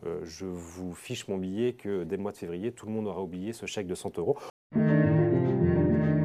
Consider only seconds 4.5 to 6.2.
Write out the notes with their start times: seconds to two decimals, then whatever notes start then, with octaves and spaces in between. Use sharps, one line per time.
4.74 D#3 A3
4.89 D4
5.04 A2
5.18 F4
5.32 C3 F3
5.47 G3
5.61 F2 D#3
5.76 D4
5.90 D#3 A3
6.05 D4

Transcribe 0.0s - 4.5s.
je vous fiche mon billet que dès le mois de février, tout le monde aura oublié ce chèque de 100 euros.